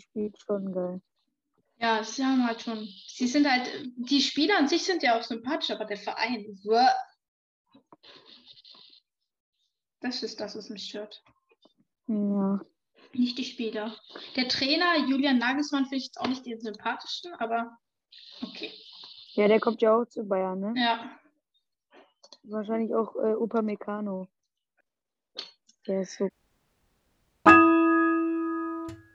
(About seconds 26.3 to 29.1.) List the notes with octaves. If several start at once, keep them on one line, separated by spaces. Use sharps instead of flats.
E4 D#6 G#6 E7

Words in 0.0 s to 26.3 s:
spielt schon geil. Ja, sie haben halt schon. Sie sind halt, die Spieler an sich sind ja auch sympathisch, aber der Verein. uah. Das ist das, was mich stört. Ja. Nicht die Spieler. Der Trainer, Julian Nagelsmann, finde ich jetzt auch nicht den sympathischsten, aber okay. Ja, der kommt ja auch zu Bayern, ne? Ja, Wahrscheinlich auch äh, Upamecano. Der ist so